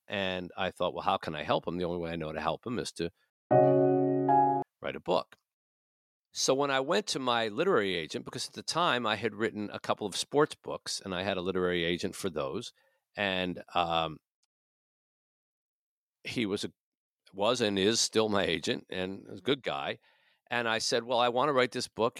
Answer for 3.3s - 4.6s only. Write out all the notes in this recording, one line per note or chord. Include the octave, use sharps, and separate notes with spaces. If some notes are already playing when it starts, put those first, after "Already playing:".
C#3 F#3 C#4 D#5 F#5
F5 G#5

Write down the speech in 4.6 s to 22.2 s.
write a book. So when I went to my literary agent, because at the time I had written a couple of sports books and I had a literary agent for those, and um, he was a was and is still my agent and a good guy. And I said, Well, I want to write this book.